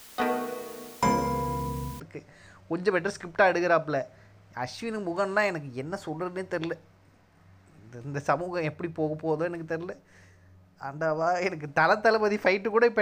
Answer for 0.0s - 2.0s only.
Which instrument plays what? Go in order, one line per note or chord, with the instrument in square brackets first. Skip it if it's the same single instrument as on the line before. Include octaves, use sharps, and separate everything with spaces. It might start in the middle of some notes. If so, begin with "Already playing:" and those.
[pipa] D#3 A3 F#4 [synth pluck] B3 D#5
[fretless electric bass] E1 C#2 B3 [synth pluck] C#3 F3 G#3 [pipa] A#3 [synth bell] B5